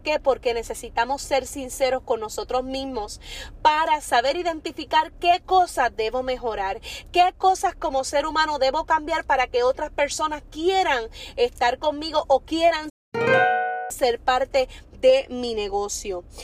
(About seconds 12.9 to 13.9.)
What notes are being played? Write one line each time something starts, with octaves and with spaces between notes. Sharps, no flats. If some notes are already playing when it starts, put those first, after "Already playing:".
A#4
D#5
C5
F#5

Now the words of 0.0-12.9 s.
qué? Porque necesitamos ser sinceros con nosotros mismos para saber identificar qué cosas debo mejorar, qué cosas como ser humano debo cambiar para que otras personas quieran estar conmigo o quieran